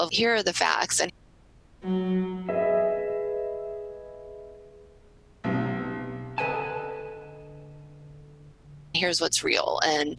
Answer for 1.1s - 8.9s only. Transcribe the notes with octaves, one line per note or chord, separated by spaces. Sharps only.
F#3
G#4 B4 D#5 E5
B1 C3
D3 A4 B4 D#5 G#5 A5